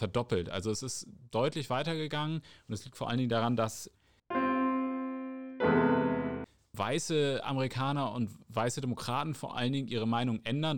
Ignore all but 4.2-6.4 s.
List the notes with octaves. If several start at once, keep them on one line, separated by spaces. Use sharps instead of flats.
C4 F4
E2 C3 G#3 A3 B4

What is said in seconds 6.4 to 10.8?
weiße Amerikaner und weiße Demokraten vor allen Dingen ihre Meinung ändern,